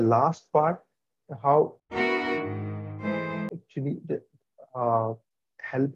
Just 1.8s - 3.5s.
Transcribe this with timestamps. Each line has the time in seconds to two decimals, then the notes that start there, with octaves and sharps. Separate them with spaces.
1.92 B3 D4 E4 F#4 A#4
2.38 G#2 D#3
3.00 E3 G#3 A3 C5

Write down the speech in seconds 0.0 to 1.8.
last part, how